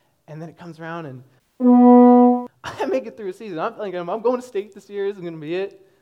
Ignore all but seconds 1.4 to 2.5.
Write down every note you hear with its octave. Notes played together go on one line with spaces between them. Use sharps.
B3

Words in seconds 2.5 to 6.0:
I make it through a season. I'm thinking, I'm going to state this year. This is going to be it.